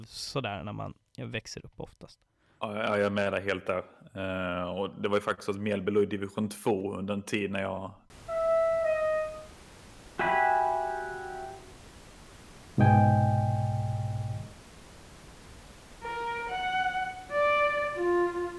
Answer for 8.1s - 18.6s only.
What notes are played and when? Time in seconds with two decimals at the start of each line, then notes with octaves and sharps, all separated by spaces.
8.29 E5
8.83 D#5
10.19 F#4 G4 E5 G#5 B5
12.77 C2 G#2 B2 D#5 G5 G#5
16.02 A#4
16.49 F#5
17.31 D5
17.96 F4